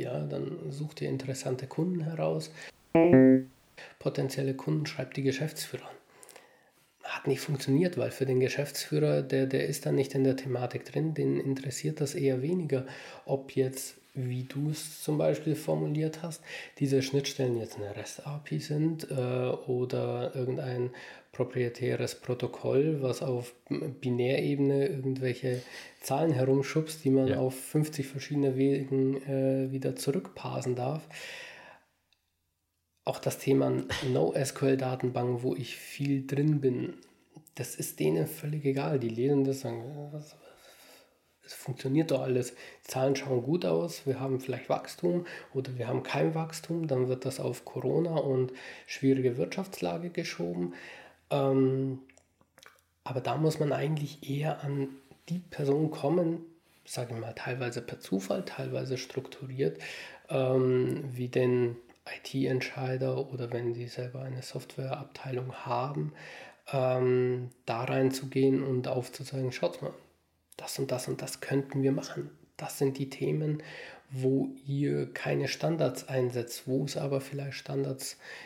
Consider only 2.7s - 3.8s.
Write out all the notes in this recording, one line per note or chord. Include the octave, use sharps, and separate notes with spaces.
E3
F3
C3